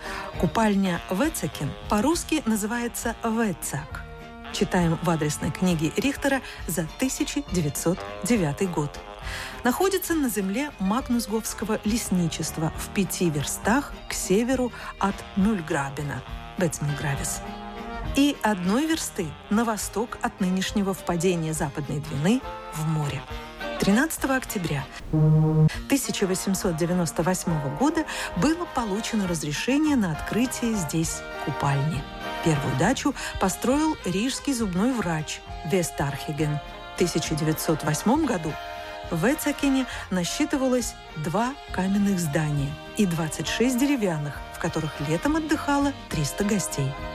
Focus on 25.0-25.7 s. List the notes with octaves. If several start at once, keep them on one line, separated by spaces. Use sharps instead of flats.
D#3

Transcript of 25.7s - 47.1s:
1898 года было получено разрешение на открытие здесь купальни– Первую дачу построил рижский зубной врач Вестархиген. В 1908 году в Эцакине насчитывалось два каменных здания и 26 деревянных, в которых летом отдыхало 300 гостей.